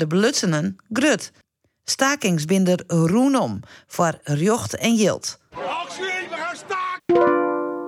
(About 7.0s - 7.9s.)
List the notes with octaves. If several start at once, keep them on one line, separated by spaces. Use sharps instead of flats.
F4
B4
D5
D4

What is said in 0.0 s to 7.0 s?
de belutsenen grut. Stakingsbinder Roenom voor Rjocht en Jilt. Actie!